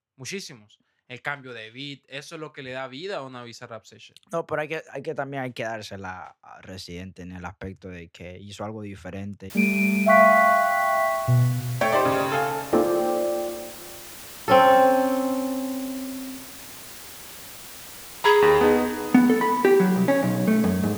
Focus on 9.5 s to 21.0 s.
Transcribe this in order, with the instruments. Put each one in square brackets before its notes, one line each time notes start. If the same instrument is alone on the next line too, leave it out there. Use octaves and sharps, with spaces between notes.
[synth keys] G3 A3 D7 D#7
E5 F5 G5 C#6 F#6 B6
B2
[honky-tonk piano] A3 C#5 G5
[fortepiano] D#4 G4 C5 [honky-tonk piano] D5
[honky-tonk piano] C#3
[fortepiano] A4 F5 G#5
[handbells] A#3 D#4 A4 [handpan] F4 [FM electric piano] C5 D5 G5
[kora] C4 C#4 A4
[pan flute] G#4 [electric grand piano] A#5 B5 G#6
[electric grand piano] D#2
B3 D#4
[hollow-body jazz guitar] B3
A4
B5
G4
F#3
C2
C#4
B1
A3
F#2
G#2